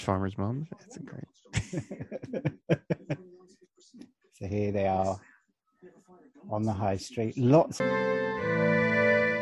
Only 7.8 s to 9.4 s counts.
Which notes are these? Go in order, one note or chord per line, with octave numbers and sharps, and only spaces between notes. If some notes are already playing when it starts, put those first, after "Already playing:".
Already playing: C3 G3 B3 A4 C5
A2 E3 A3 B4 D5